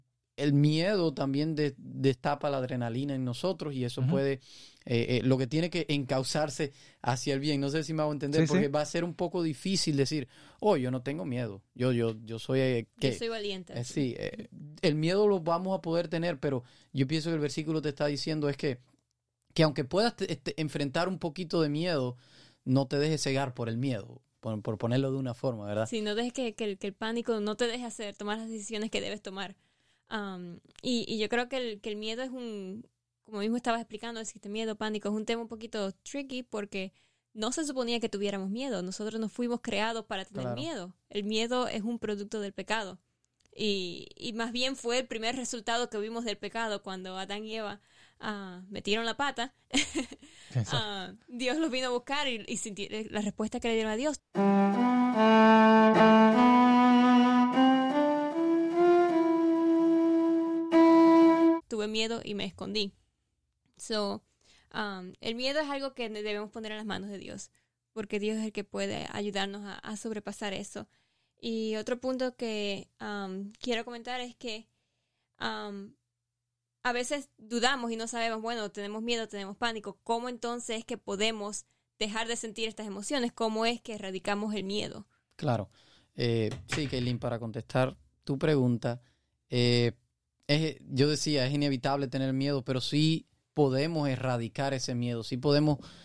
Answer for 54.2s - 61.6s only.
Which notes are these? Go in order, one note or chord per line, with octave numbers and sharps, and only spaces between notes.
G3
B3
A3
A3
B3
C4
D4
E4
F4
E4
E4